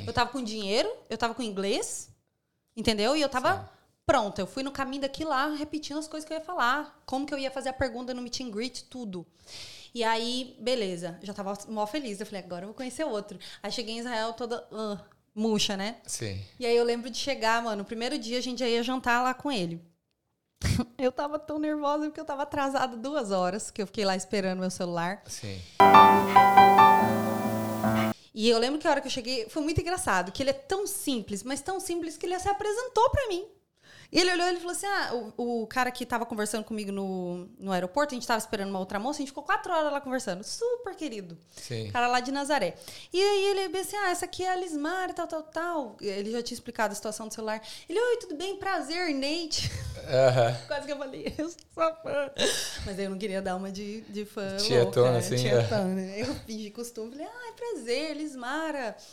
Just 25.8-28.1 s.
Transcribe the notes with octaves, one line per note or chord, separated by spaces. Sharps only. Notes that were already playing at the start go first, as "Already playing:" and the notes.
Already playing: G2 G3 E5 G5 B5
A5 D6
G3
G5 B5
G3 G5 B5
A5 D6
A2
A2
A2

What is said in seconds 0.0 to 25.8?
Eu tava com dinheiro, eu tava com inglês, entendeu? E eu tava pronta. Eu fui no caminho daqui lá, repetindo as coisas que eu ia falar. Como que eu ia fazer a pergunta no meet and greet, tudo. E aí, beleza. Já tava mó feliz. Eu falei, agora eu vou conhecer outro. Aí cheguei em Israel toda ah, murcha, né? Sim. E aí eu lembro de chegar, mano, no primeiro dia a gente já ia jantar lá com ele. Eu tava tão nervosa porque eu tava atrasada duas horas, que eu fiquei lá esperando meu celular. Sim.